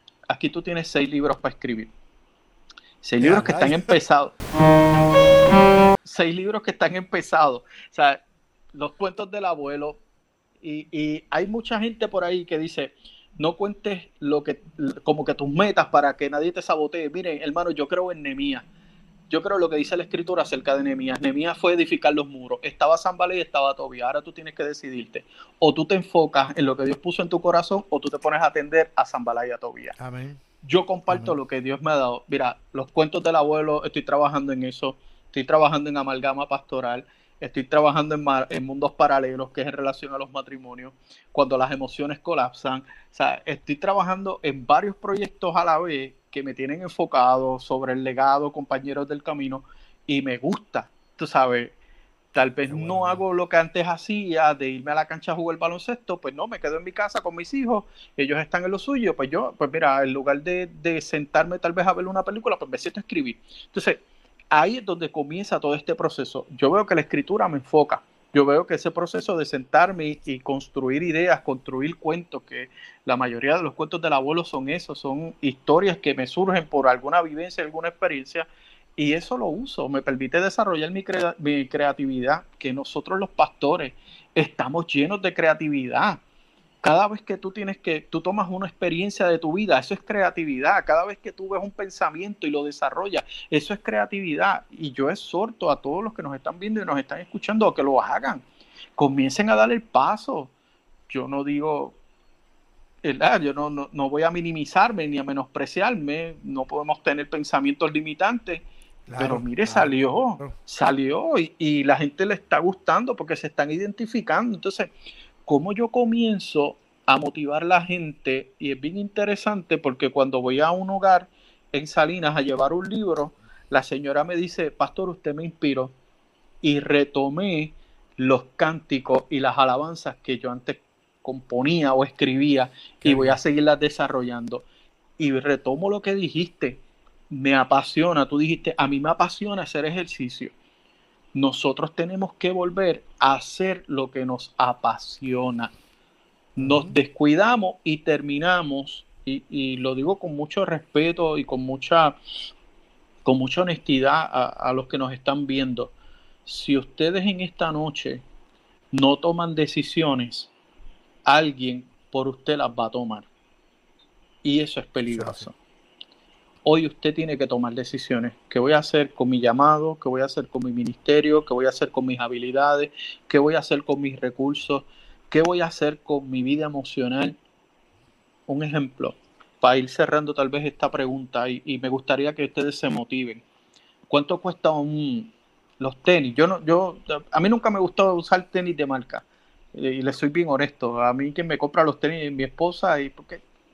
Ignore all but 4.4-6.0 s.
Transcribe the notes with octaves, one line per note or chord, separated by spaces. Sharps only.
D#3
C#5
G3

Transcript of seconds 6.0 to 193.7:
Seis libros que están empezados. O sea, los cuentos del abuelo. Y, hay mucha gente por ahí que dice, no cuentes lo que, como que tus metas para que nadie te sabotee. Miren, hermano, yo creo en Nemías. Yo creo lo que dice la escritura acerca de Nemías. Nemías fue edificar los muros. Estaba Zambala y estaba Tobia. Ahora tú tienes que decidirte. O tú te enfocas en lo que Dios puso en tu corazón o tú te pones a atender a Zambala y a Tobia. Amén. Yo comparto lo que Dios me ha dado. Mira, los cuentos del abuelo, estoy trabajando en eso. Estoy trabajando en amalgama pastoral. Estoy trabajando en, en mundos paralelos, que es en relación a los matrimonios, cuando las emociones colapsan. O sea, estoy trabajando en varios proyectos a la vez que me tienen enfocado sobre el legado, compañeros del camino, y me gusta, tú sabes, Tal vez no hago lo que antes hacía de irme a la cancha a jugar el baloncesto, pues no, me quedo en mi casa con mis hijos, ellos están en lo suyo, pues yo, pues mira, en lugar de, sentarme tal vez a ver una película, pues me siento a escribir. Entonces, ahí es donde comienza todo este proceso. Yo veo que la escritura me enfoca. Yo veo que ese proceso de sentarme y construir ideas, construir cuentos, que la mayoría de los cuentos del abuelo son esos, son historias que me surgen por alguna vivencia, alguna experiencia, y eso lo uso, me permite desarrollar mi, mi creatividad, que nosotros los pastores estamos llenos de creatividad. Cada vez que tú tienes que, tú tomas una experiencia de tu vida, eso es creatividad. Cada vez que tú ves un pensamiento y lo desarrollas, eso es creatividad. Y yo exhorto a todos los que nos están viendo y nos están escuchando a que lo hagan. Comiencen a dar el paso. Yo no digo, yo no, no, no, voy a minimizarme ni a menospreciarme, no podemos tener pensamientos limitantes, pero mire, salió, salió y, la gente le está gustando porque se están identificando. Entonces, ¿cómo yo comienzo a motivar a la gente? Y es bien interesante porque cuando voy a un hogar en Salinas a llevar un libro, la señora me dice, pastor, usted me inspiró. Y retomé los cánticos y las alabanzas que yo antes componía o escribía y voy a seguirlas desarrollando. Y retomo lo que dijiste me apasiona, tú dijiste, a mí me apasiona hacer ejercicio. Nosotros tenemos que volver a hacer lo que nos apasiona. Nos descuidamos y terminamos, y, lo digo con mucho respeto y con mucha, con mucha honestidad a, a los que nos están viendo. Si ustedes en esta noche no toman decisiones, alguien por usted las va a tomar. Y eso es peligroso. Hoy usted tiene que tomar decisiones. ¿Qué voy a hacer con mi llamado? ¿Qué voy a hacer con mi ministerio? ¿Qué voy a hacer con mis habilidades? ¿Qué voy a hacer con mis recursos? ¿Qué voy a hacer con mi vida emocional? Un ejemplo, para ir cerrando tal vez esta pregunta y, me gustaría que ustedes se motiven. ¿Cuánto cuesta un, los tenis? Yo no, yo, a mí nunca me gustó usar tenis de marca y le soy bien honesto. A mí quien me compra los tenis mi esposa y porque